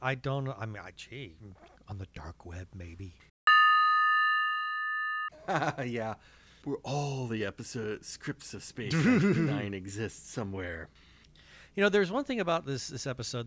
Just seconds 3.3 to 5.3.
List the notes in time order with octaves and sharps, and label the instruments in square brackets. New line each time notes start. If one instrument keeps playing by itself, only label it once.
[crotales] D#6 A6 F7